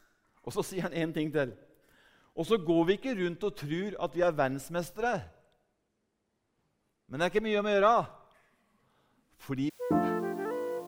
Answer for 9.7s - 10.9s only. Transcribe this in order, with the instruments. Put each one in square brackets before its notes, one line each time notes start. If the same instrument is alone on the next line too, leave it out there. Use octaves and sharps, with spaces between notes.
[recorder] B4
[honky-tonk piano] F3 A3 D4 F4 [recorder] A4
[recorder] G4
G4
A4
B4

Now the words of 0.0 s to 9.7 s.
Og så sier han én ting til. Og så går vi ikke rundt og tror at vi er verdensmestere. Men det er ikke mye om å gjøre, fordi